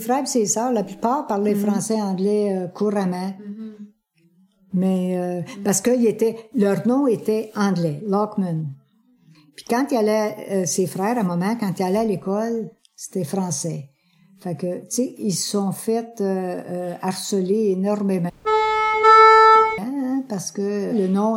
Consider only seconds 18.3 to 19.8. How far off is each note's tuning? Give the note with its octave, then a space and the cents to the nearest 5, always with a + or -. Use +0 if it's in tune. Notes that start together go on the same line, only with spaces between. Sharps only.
A4 -25
A4 +5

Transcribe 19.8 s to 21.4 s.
hein, parce que le nom